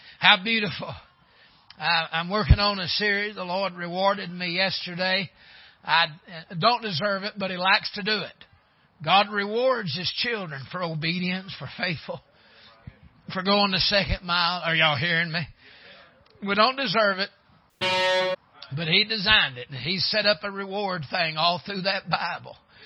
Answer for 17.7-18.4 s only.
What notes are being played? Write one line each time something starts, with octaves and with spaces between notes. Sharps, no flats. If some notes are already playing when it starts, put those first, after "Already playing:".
F#3